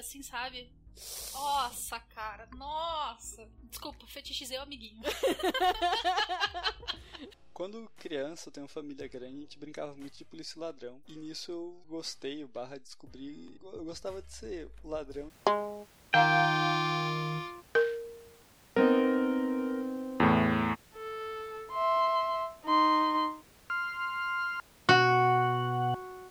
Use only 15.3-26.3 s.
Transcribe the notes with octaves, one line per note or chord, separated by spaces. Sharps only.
G#3
D#3 F4 A#4 F5 G5 A#5 D6
A#4
B3 C4 D#4 A#4
E2 A2
A4
E5 C6
D#4 C6
C6 F6
B2 F#4 F#5